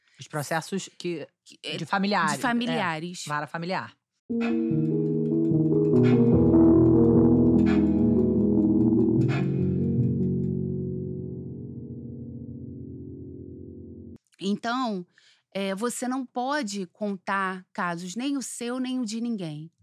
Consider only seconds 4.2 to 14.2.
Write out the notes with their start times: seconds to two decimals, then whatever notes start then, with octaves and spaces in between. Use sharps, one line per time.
4.30 A#3
4.49 E4
4.70 D#3
4.91 G#4
5.11 A#3
5.31 E4
5.51 D#3
5.71 G#4
5.92 B2
6.12 A#3
6.32 E2
6.53 E4
6.73 B2
6.93 A#3
7.14 E2
7.35 E4
7.54 G#3
7.75 D#4
7.95 A#2
8.16 F#4
8.36 G#3
8.56 D#4
8.76 A#2
8.97 F#4
9.17 C#3
9.37 F#3
9.58 F#2
9.78 A#3
9.98 C#3
10.19 F#3